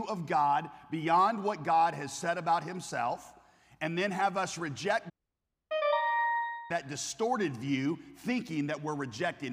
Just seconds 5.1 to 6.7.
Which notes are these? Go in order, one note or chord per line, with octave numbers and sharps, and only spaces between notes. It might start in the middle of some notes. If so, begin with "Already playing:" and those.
D#5
D5
A#5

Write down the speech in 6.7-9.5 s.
that distorted view, thinking that we're rejecting